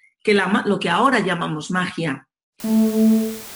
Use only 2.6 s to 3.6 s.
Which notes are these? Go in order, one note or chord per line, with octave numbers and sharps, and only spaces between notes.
A3